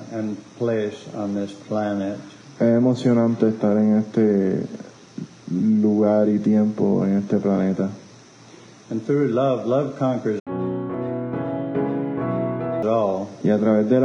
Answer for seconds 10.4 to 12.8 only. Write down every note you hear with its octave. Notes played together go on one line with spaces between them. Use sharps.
B2 F#3 C#4
B2 B3 E4
C#3 E3 C#4 E4
C#3 E3 G#3
B2 F#3 E4
E3 B3 E4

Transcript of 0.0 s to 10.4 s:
and place on this planet. Es emocionante estar en este lugar y tiempo en este planeta. And through love, love conquers